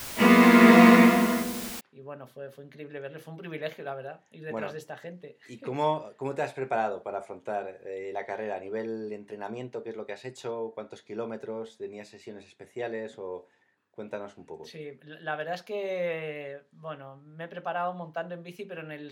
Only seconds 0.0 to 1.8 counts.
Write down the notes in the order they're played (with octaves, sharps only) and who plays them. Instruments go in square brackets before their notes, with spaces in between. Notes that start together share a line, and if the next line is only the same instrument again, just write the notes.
[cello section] F#3 G#3 A#3 B3 E4 F4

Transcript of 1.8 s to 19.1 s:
Y, bueno, fue, fue increíble verle, fue un privilegio, la verdad, ir detrás de esta gente. ¿Y cómo, cómo te has preparado para afrontar eh, la carrera? ¿A nivel de entrenamiento, qué es lo que has hecho? ¿Cuántos kilómetros? ¿Tenías sesiones especiales o.? Cuéntanos un poco. Sí, la verdad es que, bueno, me he preparado montando en bici, pero en el